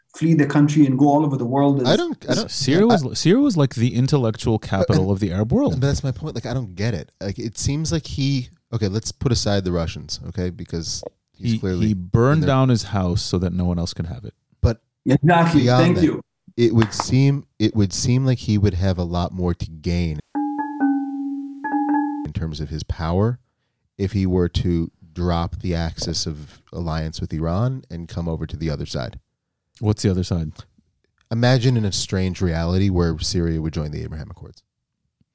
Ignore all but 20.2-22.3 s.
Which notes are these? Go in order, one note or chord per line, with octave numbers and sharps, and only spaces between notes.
D4
D#4
C#4
D#4
D4
D4
D#4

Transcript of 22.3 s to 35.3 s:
in terms of his power if he were to drop the axis of alliance with Iran and come over to the other side. What's the other side? Imagine in a strange reality where Syria would join the Abraham Accords.